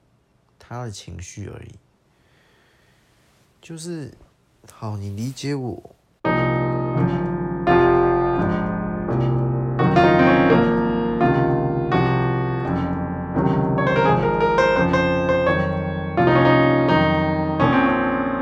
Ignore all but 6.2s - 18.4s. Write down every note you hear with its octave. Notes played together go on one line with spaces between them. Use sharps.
C2 A#2 F3 D#4
G#1 F#2 C#3 F3
F1 F2 C3 F3 F4
A#1 G#2 F3
C2 A#2 F3
F#1 F2 D#3 F#3 F#4
F4
D#4
C4
C#4
G#1 F#2 F3 A#3
C#2 C3 D#3 F4
C2 C3 F3 F#4
F#1 F2 C#3
C#2 C3 D#3 F#3
C#5
C5
A#4
G#1 G#2 F3 G#4
A#4
A#4
C5
F2 C#3 F3 C5
C5
C5
F2 D#3 F#3 C#5
C2 A#2 F3 F4
D#4
C#4
D#4
F2 D#3 F#3 D#4
A#1 A#2 F3 C#4
C4
C#4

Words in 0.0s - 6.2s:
他的情绪而已。就是，好，你理解我，